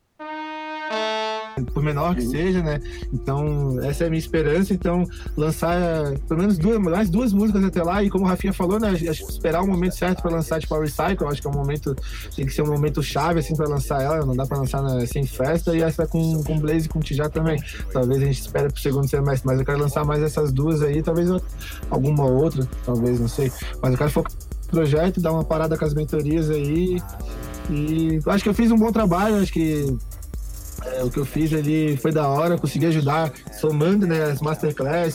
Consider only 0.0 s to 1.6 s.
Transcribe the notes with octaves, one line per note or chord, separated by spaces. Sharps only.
D#4
A3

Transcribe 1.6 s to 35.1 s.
por menor que seja, né? Então, essa é a minha esperança. Então, lançar eh, pelo menos duas, mais duas músicas até lá. E como o Rafinha falou, né? Acho que esperar o momento certo para lançar, tipo, a Recycle. Acho que é um momento, tem que ser um momento chave, assim, para lançar ela. Não dá para lançar na- sem festa. E essa com, com Blaze e com Tijá também. Talvez a gente espere pro segundo semestre, mas eu quero lançar mais essas duas aí. Talvez alguma outra, talvez, não sei. Mas eu quero focar projeto, dar uma parada com as mentorias aí. E acho que eu fiz um bom trabalho, acho que é, o que eu fiz ali foi da hora, consegui ajudar, somando né, as masterclass,